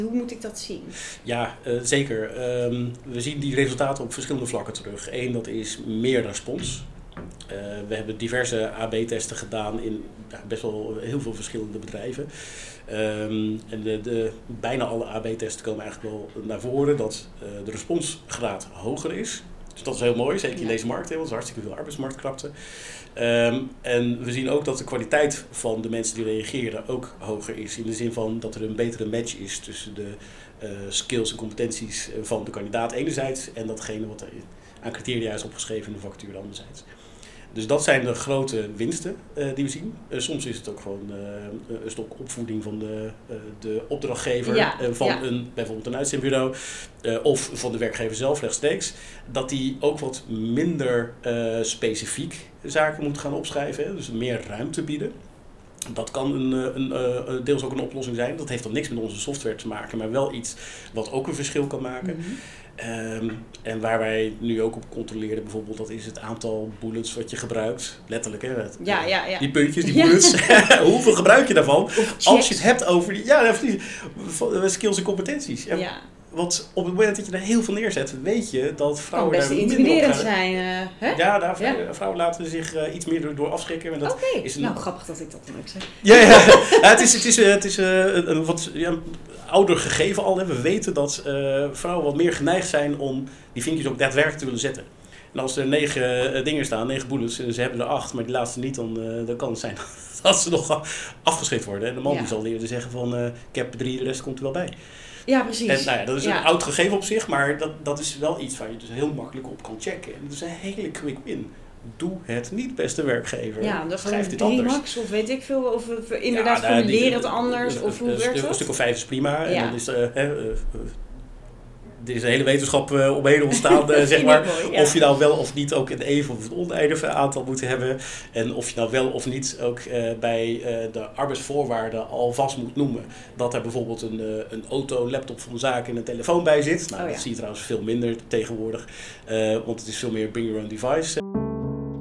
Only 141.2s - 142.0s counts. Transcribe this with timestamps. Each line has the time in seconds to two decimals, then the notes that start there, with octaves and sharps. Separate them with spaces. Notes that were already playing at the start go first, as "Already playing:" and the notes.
Already playing: G3
141.34 C#2 A3
141.63 C#2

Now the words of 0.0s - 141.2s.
Hoe moet ik dat zien? Ja, eh, zeker. Ehm, we zien die resultaten op verschillende vlakken terug. Eén, dat is meer respons. Eh, we hebben diverse AB-testen gedaan in ja, best wel heel veel verschillende bedrijven. Ehm, en de, de, bijna alle AB-testen komen eigenlijk wel naar voren dat eh, de responsgraad hoger is. Dus dat is heel mooi, zeker in deze markt, hè, want er is hartstikke veel arbeidsmarktkrapte. Ehm, en we zien ook dat de kwaliteit van de mensen die reageren ook hoger is. In de zin van dat er een betere match is tussen de eh, skills en competenties van de kandidaat enerzijds en datgene wat er aan criteria is opgeschreven in de vacature anderzijds. Dus dat zijn de grote winsten eh, die we zien. Eh, soms is het ook gewoon eh, een stok opvoeding van de, de opdrachtgever Ja, van ja. een, bijvoorbeeld een uitzendbureau of van de werkgever zelf rechtstreeks. Dat die ook wat minder specifiek zaken moet gaan opschrijven. Hè, dus meer ruimte bieden. Dat kan een, een, deels ook een oplossing zijn. Dat heeft dan niks met onze software te maken, maar wel iets wat ook een verschil kan maken. Mhm. Ehm, en waar wij nu ook op controleren, bijvoorbeeld, dat is het aantal bullets wat je gebruikt. Letterlijk, hè? het- Ja, ja, ja. Die puntjes, die bullets. Hoeveel gebruik je daarvan? Of Als je het hebt over die, ja, die, van- skills en competenties. En Ja, Want op het moment dat je er heel veel neerzet, weet je dat kan vrouwen best daar minder op intimiderend zijn. eh, hè? Ja, daar, Ja. vrouwen laten zich eh, iets meer door, door afschrikken. Oké, nou grappig dat ik dat dan ook zeg. Ja, ja. Ja, het is, het is, eh, het is eh, een, een wat ja, ouder gegeven al. Hè. We weten dat eh, vrouwen wat meer geneigd zijn om die vinkjes ook daadwerkelijk te willen zetten. En als er negen eh, dingen staan, negen bullets, en ze hebben er acht, maar die laatste niet, dan, eh, dan kan het zijn dat ze nog afgeschrikt worden. En de man Ja. die zal eerder zeggen van, eh, ik heb drie, de rest komt er wel bij. Ja, precies. En nou ja, dat is Ja. een oud gegeven op zich, maar dat, dat is wel iets waar je dus heel makkelijk op kan checken. En dat is een hele quick win. Doe het niet, beste werkgever. ja, dan Schrijf dit drie anders. max of weet ik veel. Of, inderdaad Ja, nou, die- formuleer het anders. een- Of hoe een, werkt stuk- dat? Een stuk of vijf is prima. En Ja. dan is eh, eh, eh, er is een hele wetenschap eh, omheen ontstaan, eh, zeg maar. ik mooi, ja. Of je nou wel of niet ook een even of een oneindige aantal moet hebben. En of je nou wel of niet ook eh, bij de arbeidsvoorwaarden alvast moet noemen. Dat er bijvoorbeeld een, een auto, laptop van zaak en een telefoon bij zit. Nou, Oh, ja. dat zie je trouwens veel minder tegenwoordig. want het is veel meer bring your own device.